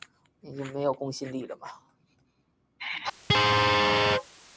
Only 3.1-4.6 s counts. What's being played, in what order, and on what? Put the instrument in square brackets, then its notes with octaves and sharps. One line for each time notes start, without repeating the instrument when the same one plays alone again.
[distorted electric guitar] G#4 C5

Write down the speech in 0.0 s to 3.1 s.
你就没有公信力了嘛。